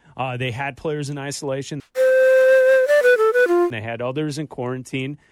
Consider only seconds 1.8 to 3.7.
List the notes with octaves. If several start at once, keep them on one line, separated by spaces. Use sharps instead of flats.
C5
D5
B4
A4
B4
F4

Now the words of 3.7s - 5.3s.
They had others in quarantine.